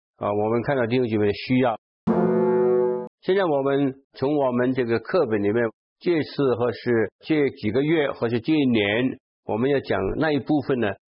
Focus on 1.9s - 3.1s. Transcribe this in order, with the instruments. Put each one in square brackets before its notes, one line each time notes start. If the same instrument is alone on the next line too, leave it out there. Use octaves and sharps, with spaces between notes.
[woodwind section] B2 [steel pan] F3 A3 A#3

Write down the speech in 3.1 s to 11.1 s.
现在我们从我们这个课本里面，这次或是这几个月，或是这一年，我们要讲那一部分呢，